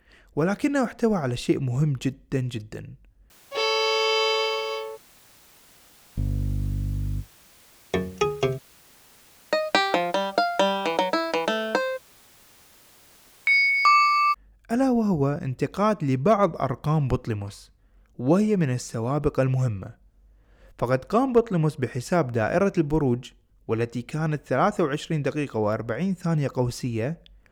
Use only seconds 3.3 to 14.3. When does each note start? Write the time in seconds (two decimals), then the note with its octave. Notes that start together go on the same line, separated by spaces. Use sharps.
3.53 A4 C#5
6.17 G1
7.94 F#2
8.21 G#4
8.43 C3
9.53 D#5
9.75 G4
9.94 F3
10.14 G3
10.38 F5
10.59 G3
10.86 E3
10.99 F#3
11.13 E4
11.34 E3
11.48 A3
11.75 C5
13.47 C#7
13.85 D6